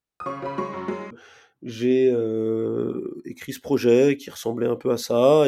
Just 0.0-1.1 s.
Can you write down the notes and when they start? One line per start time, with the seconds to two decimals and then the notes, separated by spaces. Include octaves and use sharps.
0.20 D#6
0.26 C#3 C#6
0.42 C#3 B5
0.58 G#3 C#6
0.73 F#2
0.88 G#3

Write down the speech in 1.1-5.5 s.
j'ai écrit ce projet qui ressemblait un peu à ça.